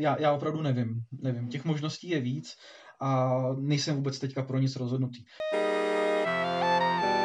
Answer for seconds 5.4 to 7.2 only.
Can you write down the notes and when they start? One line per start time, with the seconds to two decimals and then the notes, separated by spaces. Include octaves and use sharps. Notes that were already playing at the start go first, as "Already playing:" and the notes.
Already playing: D#5
5.51 G3 A#3 D#4 G#4
6.25 F2 C3 F3 E5
6.43 F5
6.62 A5
6.80 A#5
6.98 E2 B2 G3 A5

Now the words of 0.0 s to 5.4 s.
Já, já opravdu nevím, nevím. Těch možností je víc a nejsem vůbec teďka pro nic rozhodnutý.